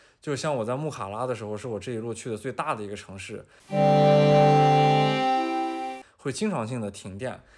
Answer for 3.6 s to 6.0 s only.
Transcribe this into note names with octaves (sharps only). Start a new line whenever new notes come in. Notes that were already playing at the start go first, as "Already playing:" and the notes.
D3 G3 C4 G4
G#3
E4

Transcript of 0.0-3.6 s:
就像我在穆卡拉的时候，是我这一路去的最大的一个城市，